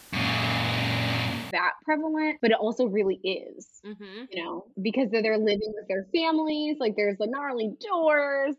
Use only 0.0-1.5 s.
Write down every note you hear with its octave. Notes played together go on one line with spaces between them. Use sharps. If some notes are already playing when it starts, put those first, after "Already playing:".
F#2 A#2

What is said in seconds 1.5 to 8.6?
that prevalent, but it also really is. Mhm. You know, because they're, they're living with their families. Like, there's the not only doors.